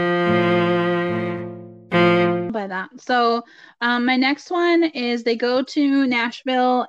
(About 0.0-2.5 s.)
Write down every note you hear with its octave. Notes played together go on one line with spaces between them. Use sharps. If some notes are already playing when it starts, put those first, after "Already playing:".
Already playing: F3
A2
A2
A2 F3